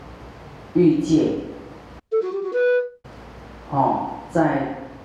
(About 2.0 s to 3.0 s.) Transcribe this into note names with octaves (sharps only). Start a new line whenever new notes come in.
A4
F#4
G4
F#4
B4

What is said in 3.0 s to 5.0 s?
哦，在